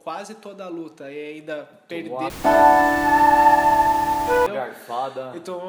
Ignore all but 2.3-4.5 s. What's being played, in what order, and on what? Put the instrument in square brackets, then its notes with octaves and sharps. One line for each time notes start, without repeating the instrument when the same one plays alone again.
[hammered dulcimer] D4 E4 F#5 [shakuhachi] A5
[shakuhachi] B4